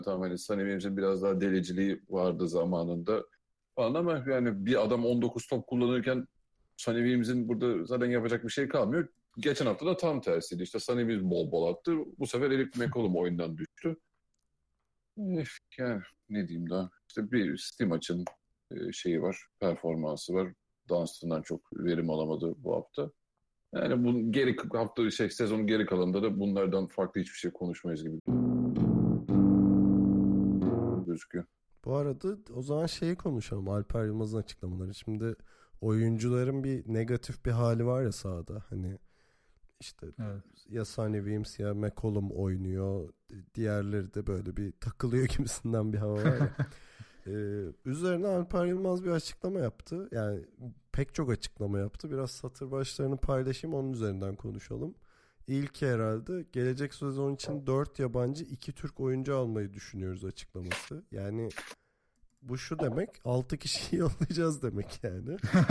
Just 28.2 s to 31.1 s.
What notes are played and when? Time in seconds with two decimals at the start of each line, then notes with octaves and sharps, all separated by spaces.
28.27 C#2 B2
28.75 F1 A#1 A2
29.29 B1 G2
30.62 F#2 A#2